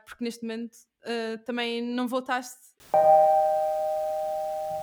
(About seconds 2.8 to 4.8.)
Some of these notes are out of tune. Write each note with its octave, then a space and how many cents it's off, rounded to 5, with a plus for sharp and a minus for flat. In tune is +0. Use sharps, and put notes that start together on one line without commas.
D#5 -10 G5 -5